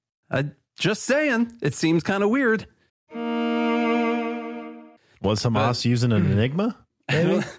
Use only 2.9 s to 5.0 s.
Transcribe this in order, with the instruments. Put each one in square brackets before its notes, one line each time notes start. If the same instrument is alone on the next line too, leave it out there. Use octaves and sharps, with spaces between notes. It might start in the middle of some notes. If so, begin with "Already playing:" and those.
[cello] A#3 D#4